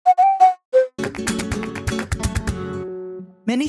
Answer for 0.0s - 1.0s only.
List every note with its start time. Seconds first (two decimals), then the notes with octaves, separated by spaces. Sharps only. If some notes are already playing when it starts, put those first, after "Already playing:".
0.06 F#5
0.18 F#5
0.23 G5
0.40 F#5
0.73 C5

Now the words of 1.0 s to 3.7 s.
Many